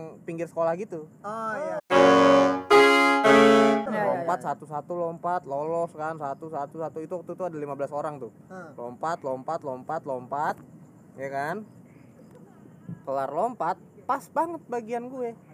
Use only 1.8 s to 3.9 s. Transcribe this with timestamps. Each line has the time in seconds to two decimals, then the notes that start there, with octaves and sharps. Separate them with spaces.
1.91 F#2 A#2 C#3 F#3 C#4
2.70 C#4 F4 G#4
3.24 C#3 A3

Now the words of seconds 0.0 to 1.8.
pinggir sekolah gitu. Oh iya.